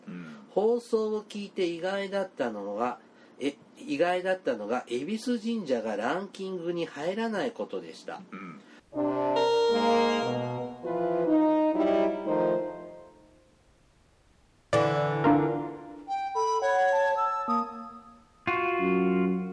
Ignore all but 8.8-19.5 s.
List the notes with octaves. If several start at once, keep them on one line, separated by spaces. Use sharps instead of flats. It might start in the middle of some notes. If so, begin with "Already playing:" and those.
C3 D4
A#4
G#2 G#3 A#3
B2
E3 F3 F4 B4
D#4
F#3 G3 D#4 E4
D#3 F3 A3 D#4 C5
D3 E3 D5
D4 F4 A#4
G5
A4 B5
C#5 F#5
A5
E6
A#3 D#6
F4 F#4
F#2